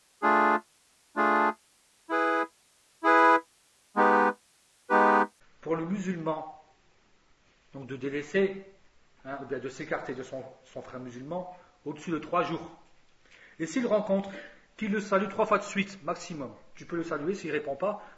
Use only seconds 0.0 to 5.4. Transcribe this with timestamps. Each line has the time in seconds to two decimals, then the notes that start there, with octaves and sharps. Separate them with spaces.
0.22 A3 D4 F4 G#4
1.16 A3 D4 F4 G#4
2.09 E4 G#4 B4
3.03 E4 G#4 B4
3.96 G#3 B3 D#4 G4 B4
4.90 G#3 B3 D#4 G4 B4